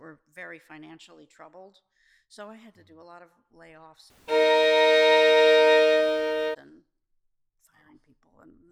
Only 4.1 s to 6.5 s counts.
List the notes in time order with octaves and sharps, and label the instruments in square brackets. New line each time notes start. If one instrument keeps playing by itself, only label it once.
[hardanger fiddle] D#4 A#4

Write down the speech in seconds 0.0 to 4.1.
were very financially troubled, so I had to do a lot of layoffs